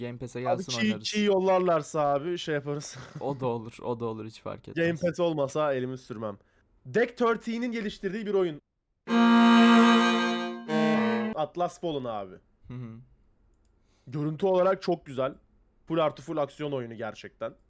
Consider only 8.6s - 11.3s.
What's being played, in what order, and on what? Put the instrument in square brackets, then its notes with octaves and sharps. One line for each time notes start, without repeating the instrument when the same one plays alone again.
[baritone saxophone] F3 [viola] A#3
[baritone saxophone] D#3 [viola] A3
[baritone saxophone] A#2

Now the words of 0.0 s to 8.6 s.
Game Pass'e Abi gelsin çiğ, oynarız. çiğ yollarlarsa abi şey yaparız. O da olur. O da olur hiç fark etmez. Game Pass olmasa elimi sürmem. Deck 13'nin geliştirdiği bir oyun.